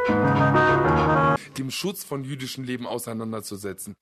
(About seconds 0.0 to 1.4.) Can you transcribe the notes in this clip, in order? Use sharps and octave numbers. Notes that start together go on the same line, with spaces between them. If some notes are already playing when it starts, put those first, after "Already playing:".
Already playing: B4
G#2
C#3 D#4
C#3 D#4
D#4 F#4
C#2
D#2 C#4
D#2
D#4
C#4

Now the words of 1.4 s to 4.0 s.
dem Schutz von jüdischen Leben auseinanderzusetzen.